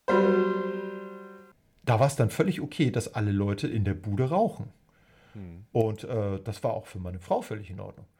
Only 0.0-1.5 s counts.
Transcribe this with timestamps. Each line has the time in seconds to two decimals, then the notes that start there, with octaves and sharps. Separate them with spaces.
0.08 F#3 G3 C5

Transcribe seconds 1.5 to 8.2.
da war es dann völlig okay, dass alle Leute in der Bude rauchen. Hm. Und äh, das war auch für meine Frau völlig in Ordnung.